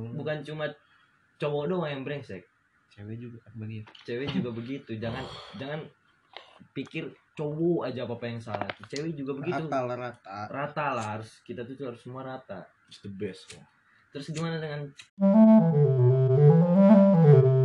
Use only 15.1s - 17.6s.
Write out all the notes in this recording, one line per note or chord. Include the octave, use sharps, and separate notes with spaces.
G3
A3
A3
E3
D3
C3
B2
C3
C3
D3
E3
F3
G3
A3
G3
E3
D3
C3
C3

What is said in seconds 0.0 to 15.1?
bukan cuma cowok doang yang brengsek cewek juga kan begitu cewek juga begitu jangan jangan pikir cowok aja apa apa yang salah cewek juga begitu rata lah rata rata lah harus kita tuh harus semua rata It's the best. ya. terus gimana dengan